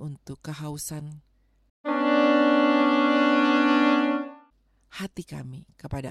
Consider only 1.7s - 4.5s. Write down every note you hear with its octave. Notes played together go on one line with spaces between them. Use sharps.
B3 C#4 D4